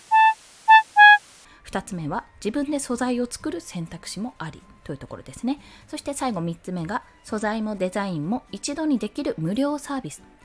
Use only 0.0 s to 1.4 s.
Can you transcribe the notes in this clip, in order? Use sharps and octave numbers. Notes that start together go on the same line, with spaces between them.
A5
A5
G#5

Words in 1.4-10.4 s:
2つ目は自分で素材を作る選択肢もありというところですね。そして最後3つ目が素材もデザインも一度にできる無料サービス